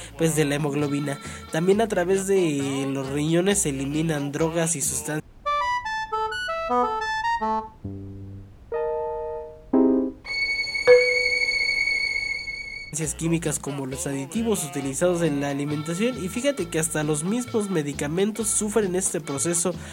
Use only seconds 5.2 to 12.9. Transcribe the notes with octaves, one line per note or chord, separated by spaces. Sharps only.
D5
B5
A5
A4
F#6
E5
B3
A4
A5
A#5
A3
G2
A#4 D#5 A5
C4 D#4 E4 G4 G#4 C5
C#7
B4